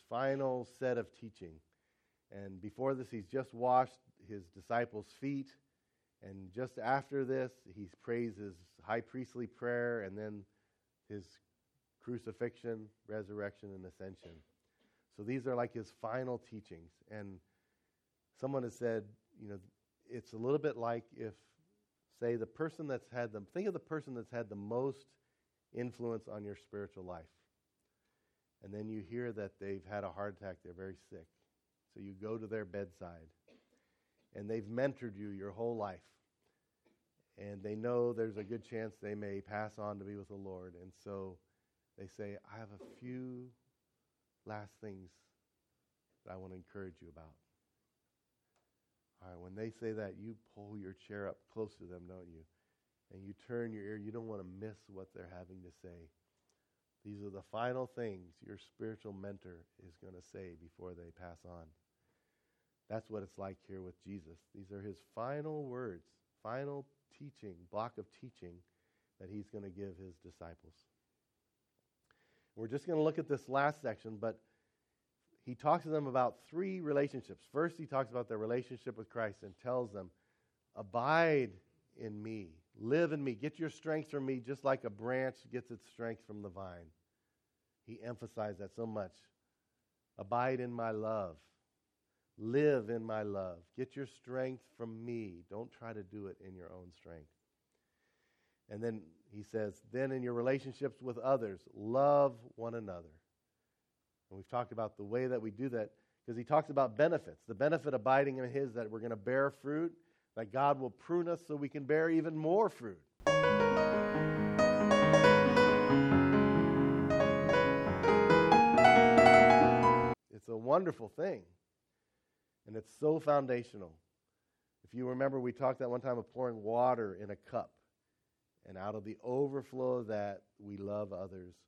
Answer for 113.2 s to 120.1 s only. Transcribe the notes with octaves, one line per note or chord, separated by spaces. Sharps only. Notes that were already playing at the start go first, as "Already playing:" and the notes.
D#3 C#5
B4
G#2
A#4
B3
D#5
G#3
D#3
G#2
B3 D#5
G#3
C#5
D#3
C#5
G#2 B4
B3
B4
G#3
C#3
F#2
G#3
E3
C#3
F#2
D#5
G#3 C#5
E3
C#5
B4
C#3
F#2
A#4
G#3 G#4
E3 B4
A#3 G#5
B2 E5
F#5
A#3
B2 E5
F#5
E5
A#3
G#5
B2
A#3 B5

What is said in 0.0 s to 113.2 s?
final set of teaching. And before this, he's just washed his disciples' feet. And just after this, he prays his high priestly prayer and then his crucifixion, resurrection, and ascension. So these are like his final teachings. And someone has said, you know, it's a little bit like if, say, the person that's had them, think of the person that's had the most influence on your spiritual life. And then you hear that they've had a heart attack, they're very sick. So you go to their bedside, and they've mentored you your whole life. And they know there's a good chance they may pass on to be with the Lord. And so they say, I have a few last things that I want to encourage you about. All right, when they say that, you pull your chair up close to them, don't you? And you turn your ear. You don't want to miss what they're having to say. These are the final things your spiritual mentor is going to say before they pass on. That's what it's like here with Jesus. These are his final words, final teaching, block of teaching that he's going to give his disciples. We're just going to look at this last section, but he talks to them about three relationships. First, he talks about their relationship with Christ and tells them, Abide in me, live in me, get your strength from me, just like a branch gets its strength from the vine. He emphasized that so much. Abide in my love. Live in my love. Get your strength from me. Don't try to do it in your own strength. And then he says, then in your relationships with others, love one another. And we've talked about the way that we do that because he talks about benefits. The benefit abiding in his that we're going to bear fruit, that God will prune us so we can bear even more fruit.